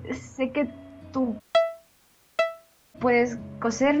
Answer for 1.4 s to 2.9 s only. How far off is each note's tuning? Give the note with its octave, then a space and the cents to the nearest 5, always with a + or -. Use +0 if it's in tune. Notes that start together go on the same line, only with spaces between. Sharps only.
E5 +10
E5 +5